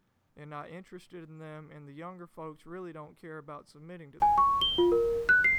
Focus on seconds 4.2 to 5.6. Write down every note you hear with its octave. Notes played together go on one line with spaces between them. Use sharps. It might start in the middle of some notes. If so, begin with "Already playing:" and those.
G#5
C#6
G7
F4
A#4
F#6
C7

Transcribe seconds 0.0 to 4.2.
and not interested in them, and the younger folks really don't care about submitting to